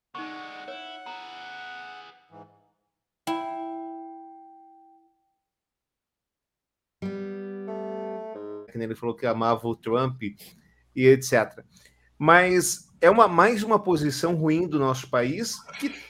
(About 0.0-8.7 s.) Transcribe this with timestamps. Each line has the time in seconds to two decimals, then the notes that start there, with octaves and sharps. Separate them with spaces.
0.15 D3 G#3 D#4 F#5 C#6
0.68 E4 C#5
1.06 G#4 B4 A#5
2.31 G#2 E3
3.27 E4 G5
7.02 G3 B3
7.68 A3
8.35 G#2